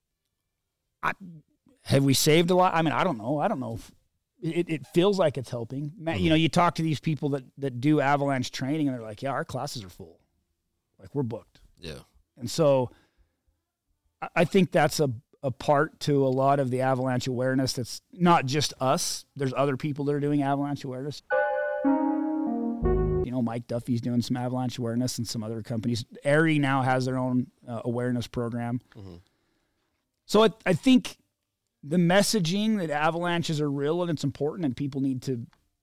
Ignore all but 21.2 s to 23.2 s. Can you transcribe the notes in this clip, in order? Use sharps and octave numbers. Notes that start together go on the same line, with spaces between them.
C5 D5 G#5 F#6
C#4 D#4
A#3
G#1 D#2 F#4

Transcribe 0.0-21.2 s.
I, have we saved a lot? I mean, I don't know. I don't know. If, it, it feels like it's helping. Matt, You know, you talk to these people that that do avalanche training, and they're like, "Yeah, our classes are full. Like we're booked." yeah. And so, I- I think that's a a part to a lot of the avalanche awareness. That's not just us. There's other people that are doing avalanche awareness.